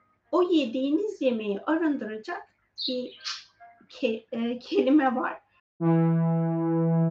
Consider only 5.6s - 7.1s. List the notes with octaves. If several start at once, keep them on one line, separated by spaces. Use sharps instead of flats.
E3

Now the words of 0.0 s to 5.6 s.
o yediğiniz yemeği arındıracak bir ke- e, kelime var.